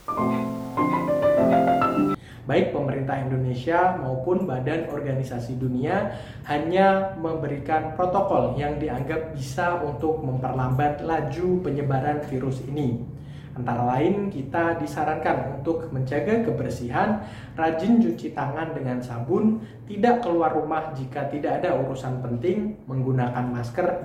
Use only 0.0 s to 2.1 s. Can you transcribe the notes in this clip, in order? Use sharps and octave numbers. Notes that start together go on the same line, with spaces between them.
D6
B2 A3 C4 C6
D3 F3 C4 C6
B5
D5
D5
C3 F3 A3 C4 E5
F5
F5
E6
D3 G3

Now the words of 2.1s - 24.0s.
Baik pemerintah Indonesia maupun badan organisasi dunia hanya memberikan protokol yang dianggap bisa untuk memperlambat laju penyebaran virus ini. Antara lain kita disarankan untuk menjaga kebersihan, rajin cuci tangan dengan sabun, tidak keluar rumah jika tidak ada urusan penting, menggunakan masker,